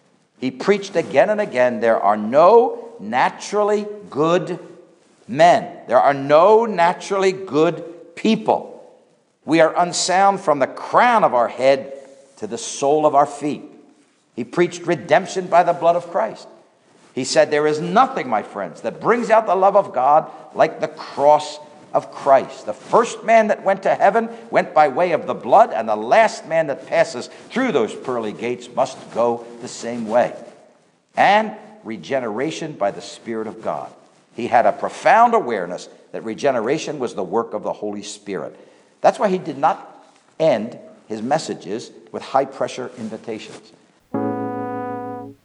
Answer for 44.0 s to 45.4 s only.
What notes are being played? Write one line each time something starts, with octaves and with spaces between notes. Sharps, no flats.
A2 B3 C#4 G#4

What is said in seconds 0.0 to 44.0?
He preached again and again there are no naturally good men, there are no naturally good people. We are unsound from the crown of our head to the sole of our feet. He preached redemption by the blood of Christ. He said, There is nothing, my friends, that brings out the love of God like the cross of Christ. The first man that went to heaven went by way of the blood, and the last man that passes through those pearly gates must go the same way. And regeneration by the Spirit of God. He had a profound awareness that regeneration was the work of the Holy Spirit. That's why he did not end his messages with high pressure invitations,